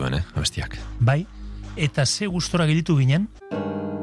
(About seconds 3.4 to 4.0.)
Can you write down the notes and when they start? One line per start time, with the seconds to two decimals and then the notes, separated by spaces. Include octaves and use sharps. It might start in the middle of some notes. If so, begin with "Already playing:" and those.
Already playing: G4
3.51 G2 D#3 G#3 C#4